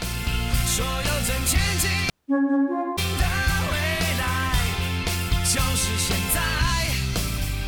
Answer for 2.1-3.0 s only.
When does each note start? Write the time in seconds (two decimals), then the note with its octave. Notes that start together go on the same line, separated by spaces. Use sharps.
2.28 C#4
2.48 C#4
2.68 F4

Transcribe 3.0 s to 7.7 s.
的未来，就是现在。